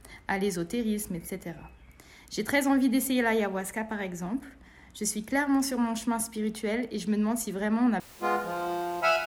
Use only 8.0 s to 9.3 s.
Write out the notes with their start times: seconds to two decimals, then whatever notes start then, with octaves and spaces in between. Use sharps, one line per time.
8.22 G#3 B3 F4
8.44 F3
9.03 E5 F#5 G#5 B5 E6 F6